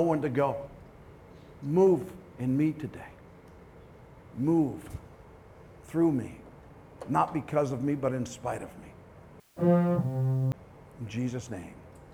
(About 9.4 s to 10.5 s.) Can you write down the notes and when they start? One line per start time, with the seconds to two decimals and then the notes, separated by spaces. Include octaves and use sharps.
9.58 F3
10.01 C3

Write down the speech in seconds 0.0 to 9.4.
one to go. Move in me today. Move through me, not because of me, but in spite of me.